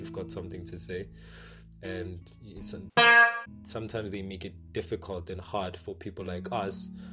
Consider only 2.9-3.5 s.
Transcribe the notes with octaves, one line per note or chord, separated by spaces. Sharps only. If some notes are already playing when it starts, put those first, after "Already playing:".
A#3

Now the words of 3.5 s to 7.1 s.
sometimes they make it difficult and hard for people like us